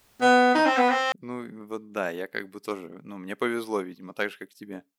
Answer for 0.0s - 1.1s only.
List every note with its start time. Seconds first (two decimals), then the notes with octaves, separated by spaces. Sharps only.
0.21 B3
0.55 D#4
0.66 C4
0.77 B3
0.89 C4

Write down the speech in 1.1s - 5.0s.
Ну вот да, я как бы тоже, ну мне повезло, видимо, так же, как тебе.